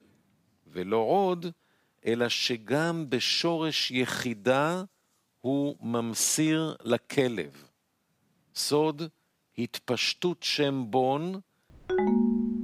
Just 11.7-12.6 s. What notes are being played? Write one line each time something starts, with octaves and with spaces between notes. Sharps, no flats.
F#4
G#3
A#3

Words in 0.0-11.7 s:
ולא עוד, אלא שגם בשורש יחידה הוא ממסיר לכלב. סוד התפשטות שם בון